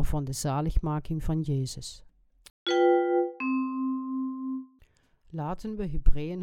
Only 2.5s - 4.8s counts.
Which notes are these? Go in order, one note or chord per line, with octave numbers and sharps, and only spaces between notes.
F4 B4 G5
C4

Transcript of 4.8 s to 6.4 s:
Laten we Hebreeën